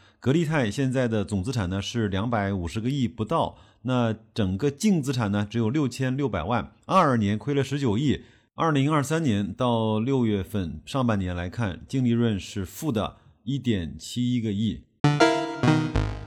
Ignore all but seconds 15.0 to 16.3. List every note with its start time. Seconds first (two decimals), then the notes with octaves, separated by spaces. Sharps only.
15.04 D3
15.20 E4 A#4 F5
15.63 B2 D#3
15.95 G#1